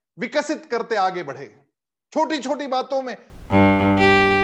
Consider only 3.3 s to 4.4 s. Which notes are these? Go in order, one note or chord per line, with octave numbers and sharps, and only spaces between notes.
G2
G4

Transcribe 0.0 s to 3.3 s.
विकसित करते आगे बढ़े। छोटी छोटी बातों में